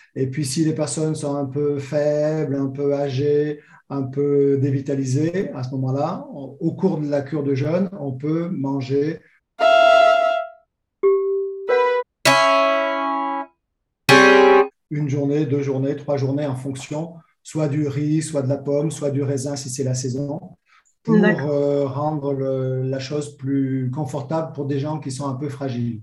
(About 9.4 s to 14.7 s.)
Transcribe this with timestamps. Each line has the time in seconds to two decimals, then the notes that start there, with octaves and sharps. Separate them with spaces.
9.60 E5 F5
11.03 G4
11.69 A#4 B4 C#5 F#5
12.25 C#4 E4
14.09 G3 C4 C#4 G#4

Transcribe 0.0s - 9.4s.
Et puis, si les personnes sont un peu faibles, un peu âgées, un peu dévitalisées, à ce moment-là, au cours de la cure de jeûne, on peut manger